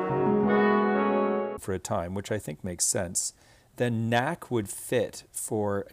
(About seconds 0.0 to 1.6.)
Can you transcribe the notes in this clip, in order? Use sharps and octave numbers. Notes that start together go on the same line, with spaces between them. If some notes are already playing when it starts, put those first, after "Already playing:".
Already playing: F#2 D#3 F#3
C#3
G#3
F#2 E3 G#3 B3 F#4
B2 F#3 A3 C#4